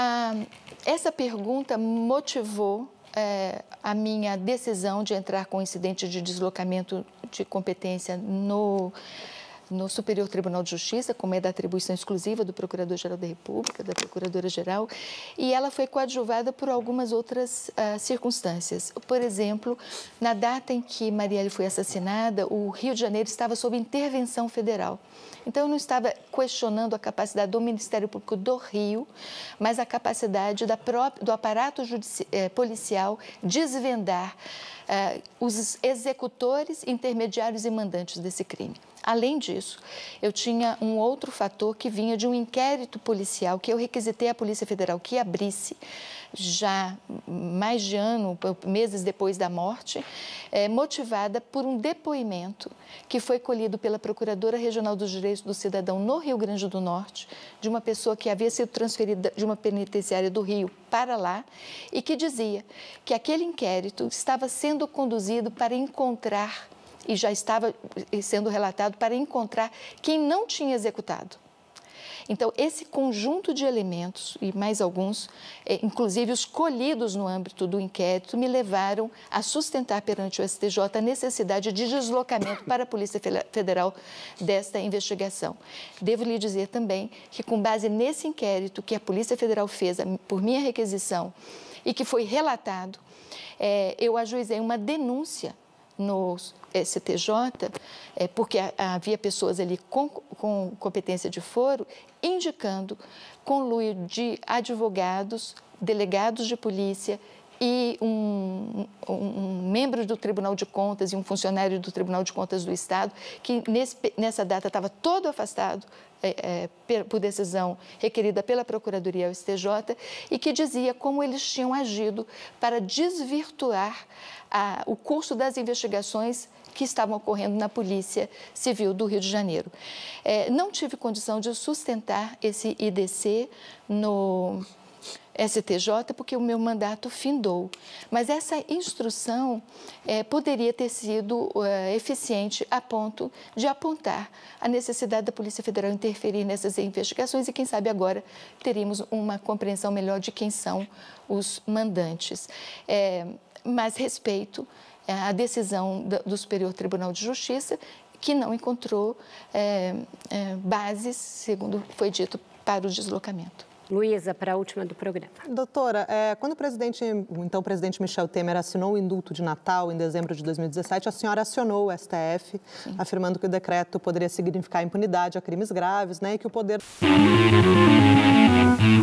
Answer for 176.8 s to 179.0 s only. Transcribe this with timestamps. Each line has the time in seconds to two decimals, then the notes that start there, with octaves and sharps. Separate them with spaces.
177.02 F#2 D4 F4
177.18 G#2
177.26 F#4
177.30 A2 F4
177.51 G#2 F4
177.62 F#2 F#4
177.74 G#2 F4
177.87 A2 D4
177.99 G#2 C#4
178.16 G#2
178.23 C#4
178.31 A2
178.47 F#2 B3
178.80 A2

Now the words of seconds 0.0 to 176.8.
Ah, essa pergunta motivou é, a minha decisão de entrar com o incidente de deslocamento de competência no no Superior Tribunal de Justiça, como é da atribuição exclusiva do Procurador-Geral da República, da Procuradora-Geral, e ela foi coadjuvada por algumas outras uh, circunstâncias. Por exemplo, na data em que Marielle foi assassinada, o Rio de Janeiro estava sob intervenção federal. Então, eu não estava questionando a capacidade do Ministério Público do Rio, mas a capacidade da própria, do aparato eh, policial desvendar eh, os executores, intermediários e mandantes desse crime. Além disso, eu tinha um outro fator que vinha de um inquérito policial que eu requisitei à Polícia Federal que abrisse já mais de ano, meses depois da morte, é, motivada por um depoimento que foi colhido pela Procuradora Regional dos Direitos do Cidadão no Rio Grande do Norte, de uma pessoa que havia sido transferida de uma penitenciária do Rio para lá e que dizia que aquele inquérito estava sendo conduzido para encontrar e já estava sendo relatado para encontrar quem não tinha executado. Então, esse conjunto de elementos, e mais alguns, é, inclusive os colhidos no âmbito do inquérito, me levaram a sustentar perante o STJ a necessidade de deslocamento para a Polícia Federal desta investigação. Devo lhe dizer também que, com base nesse inquérito que a Polícia Federal fez por minha requisição e que foi relatado, é, eu ajuizei uma denúncia no STJ, é, porque havia pessoas ali com, com competência de foro, indicando conluio de advogados, delegados de polícia e um, um, um, membro do Tribunal de Contas e um funcionário do Tribunal de Contas do Estado, que nesse, nessa data estava todo afastado é, é, por decisão requerida pela Procuradoria ao STJ, e que dizia como eles tinham agido para desvirtuar a, o curso das investigações que estavam ocorrendo na Polícia Civil do Rio de Janeiro. É, não tive condição de sustentar esse IDC no STJ porque o meu mandato findou. Mas essa instrução é, poderia ter sido é, eficiente a ponto de apontar a necessidade da Polícia Federal interferir nessas investigações e, quem sabe, agora teríamos uma compreensão melhor de quem são os mandantes. É, mas respeito a decisão do Superior Tribunal de Justiça, que não encontrou é, bases, segundo foi dito, para o deslocamento. Luísa, para a última do programa. Doutora, é, quando o presidente, o então presidente Michel Temer assinou o indulto de Natal em dezembro de 2017, a senhora acionou o STF, Sim. afirmando que o decreto poderia significar impunidade a crimes graves, né, e que o poder